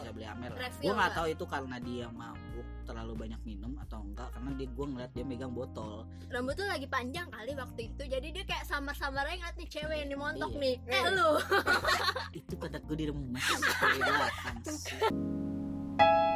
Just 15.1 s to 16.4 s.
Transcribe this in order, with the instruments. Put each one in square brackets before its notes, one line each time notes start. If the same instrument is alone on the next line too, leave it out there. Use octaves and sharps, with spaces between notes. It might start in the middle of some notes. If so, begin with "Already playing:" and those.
Already playing: [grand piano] F#2 E3 G#3 B3
E5 G#5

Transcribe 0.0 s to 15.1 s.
bisa beli amer lah. Gue nggak tahu itu karena dia mabuk terlalu banyak minum atau enggak karena dia gue ngeliat dia megang botol. Rambut tuh lagi panjang kali waktu itu jadi dia kayak samar-samar aja ngeliat nih cewek yang dimontok Iya. nih. Eh Eh. lu. Itu pantat gue dari belakang